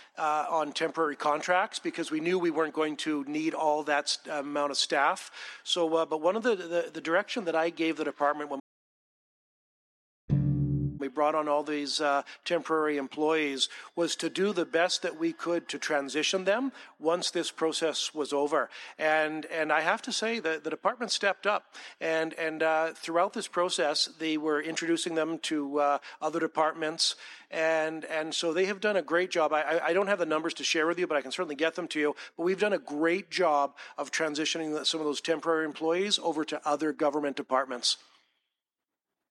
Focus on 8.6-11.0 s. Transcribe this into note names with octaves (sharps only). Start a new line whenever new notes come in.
D2 C#3 F#3 D4